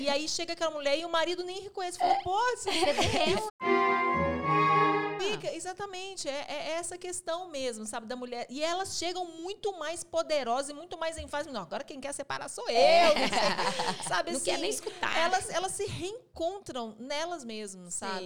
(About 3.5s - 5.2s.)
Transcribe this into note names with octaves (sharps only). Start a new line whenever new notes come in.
B3 F4 G4 C6
E2 C#5
D#3 D#4 G#4 C#6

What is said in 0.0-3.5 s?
E aí chega aquela mulher e o marido nem reconhece. Falou, pô, você e ela.